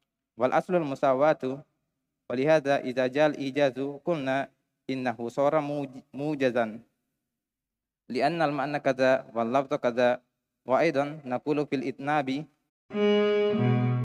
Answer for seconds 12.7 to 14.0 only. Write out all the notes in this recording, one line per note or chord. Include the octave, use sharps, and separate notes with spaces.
G#3
B2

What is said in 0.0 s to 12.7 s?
wal aslul musawatu walihada idza jal ijazu qulna innahu sara mujazan lianna al ma'na kadza wal lafdhu kadza wa aidan naqulu fil itnabi